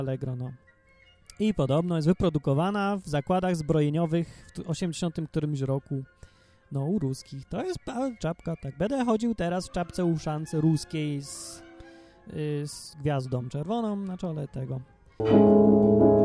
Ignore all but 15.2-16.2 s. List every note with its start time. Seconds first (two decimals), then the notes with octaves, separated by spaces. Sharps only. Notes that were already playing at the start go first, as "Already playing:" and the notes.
Already playing: A2
15.31 G#3 C#4 E4
15.47 A2
15.65 G#3 C#4 E4
15.82 A2
16.00 G#3 C#4 E4